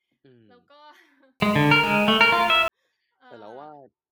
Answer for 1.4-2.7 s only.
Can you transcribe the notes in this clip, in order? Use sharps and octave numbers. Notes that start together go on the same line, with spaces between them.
G#3
D3
A#4
G#3
A3
A#4
F4
E5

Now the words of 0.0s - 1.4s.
อืมแล้วก็